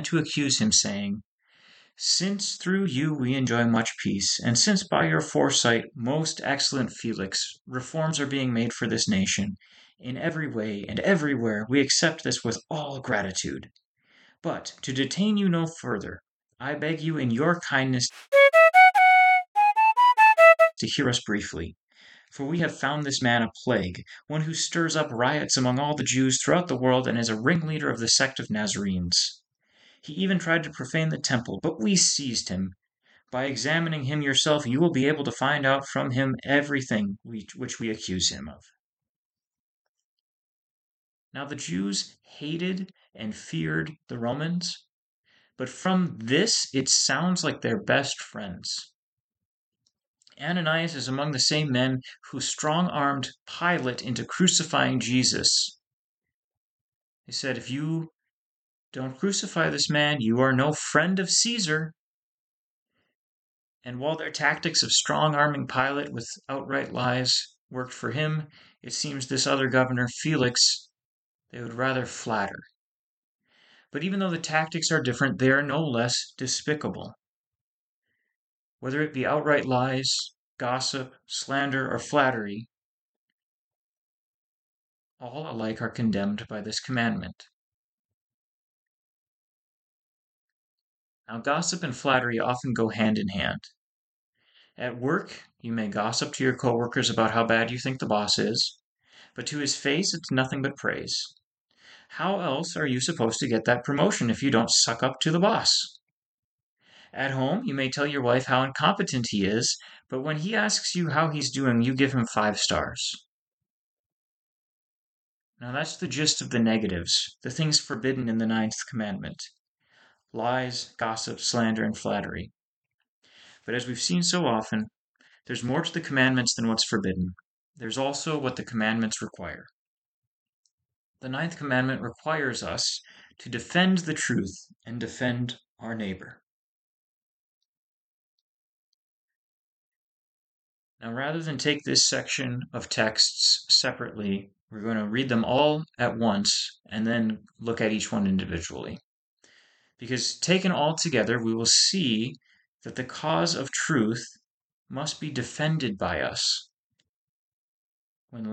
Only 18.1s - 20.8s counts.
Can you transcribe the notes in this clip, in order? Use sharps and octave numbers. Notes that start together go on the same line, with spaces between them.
C#5
E5
F#5
G#5
F#5
G#5
A5
B5
A5
E5
E5